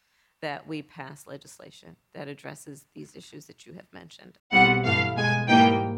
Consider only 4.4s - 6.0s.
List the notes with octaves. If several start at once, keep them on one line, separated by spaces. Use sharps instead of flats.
B1 B2 G3 C4 E4 F#5
G2 E3 A3 F5
B1 B2 G#3 G#5
G#2 E3 G3 A#3 D#4 G5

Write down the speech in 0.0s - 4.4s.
that we pass legislation that addresses these issues that you have mentioned.